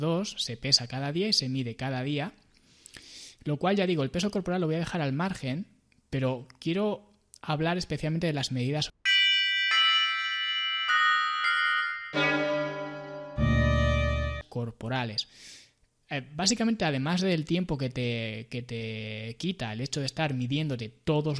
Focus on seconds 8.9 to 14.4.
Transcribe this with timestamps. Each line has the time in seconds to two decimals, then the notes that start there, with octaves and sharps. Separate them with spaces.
9.05 G6 B6 D7 D#7 F#7
9.71 E6 A6 B6 C7 D#7 F#7
10.88 D#6 F#6 A#6
11.44 F6 C7
12.13 D3 G3 C#4
13.38 D2 A#2 D5 D#5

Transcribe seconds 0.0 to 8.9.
dos, se pesa cada día y se mide cada día, lo cual ya digo, el peso corporal lo voy a dejar al margen, pero quiero hablar especialmente de las medidas